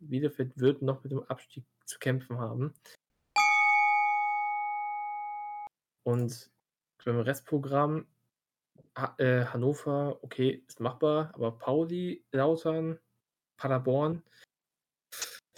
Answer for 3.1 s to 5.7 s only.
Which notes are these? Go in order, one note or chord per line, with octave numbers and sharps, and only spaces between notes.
G#5 D#6 C#7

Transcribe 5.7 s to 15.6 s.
Und beim Restprogramm äh, Hannover, okay, ist machbar, aber Pauli, Lautern, Paderborn